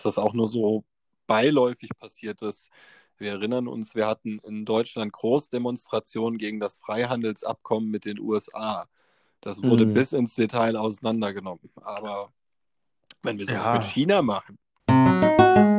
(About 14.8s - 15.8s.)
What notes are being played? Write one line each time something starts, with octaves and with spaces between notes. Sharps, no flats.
C3
F#3
D#4
F#4
G#3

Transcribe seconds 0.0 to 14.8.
das auch nur so beiläufig passiert ist. Wir erinnern uns, wir hatten in Deutschland Großdemonstrationen gegen das Freihandelsabkommen mit den USA. Das wurde Hm. bis ins Detail auseinandergenommen. Aber wenn wir sowas Ja. mit China machen,